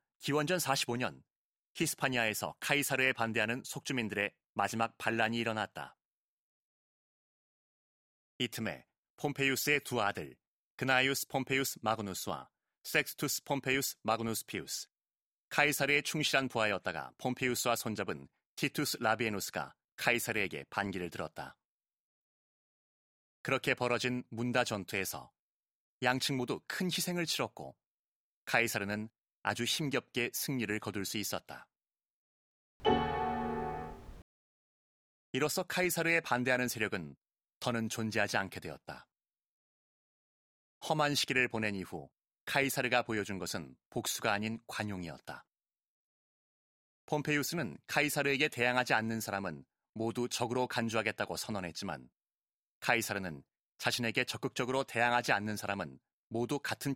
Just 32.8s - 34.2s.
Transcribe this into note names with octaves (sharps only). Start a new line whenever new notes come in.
D#2 C#3 F#4 A4 G#5 F#7